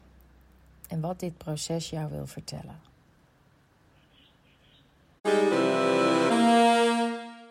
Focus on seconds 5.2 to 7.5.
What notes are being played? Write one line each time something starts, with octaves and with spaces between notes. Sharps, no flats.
G3 G#3 D#4
C3 E3 F3 G3 E4 B4
A#3